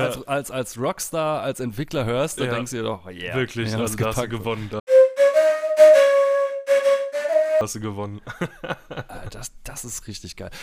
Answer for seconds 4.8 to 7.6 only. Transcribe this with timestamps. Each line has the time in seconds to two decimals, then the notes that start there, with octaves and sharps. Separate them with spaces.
4.89 C5
5.18 C#5
5.34 D#5
5.78 D#5
5.94 C#5
6.68 C#5
6.83 C#5
7.13 D5
7.29 E5
7.33 D#5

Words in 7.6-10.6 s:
hast du gewonnen. Ah, Das, das ist richtig geil.